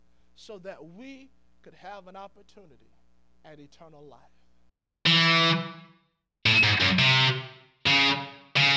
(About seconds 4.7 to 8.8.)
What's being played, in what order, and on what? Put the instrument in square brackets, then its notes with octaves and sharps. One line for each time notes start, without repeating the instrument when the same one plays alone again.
[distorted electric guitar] E3
A2
G#2
F#2
C3
C#3
C#3